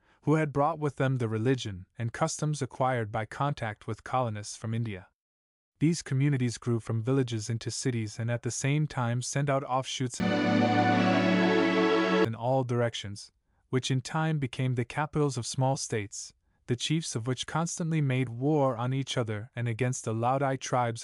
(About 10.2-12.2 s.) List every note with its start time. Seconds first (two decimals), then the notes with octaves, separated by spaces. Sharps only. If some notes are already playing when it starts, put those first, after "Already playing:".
Already playing: A2 F#3 B3 D4 D5 F#5
10.89 F#3 C#4 E4 C#5 E5
11.26 A4 C#5
11.63 A4 C#5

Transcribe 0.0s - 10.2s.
who had brought with them the religion and customs acquired by contact with colonists from India. These communities grew from villages into cities and at the same time sent out offshoots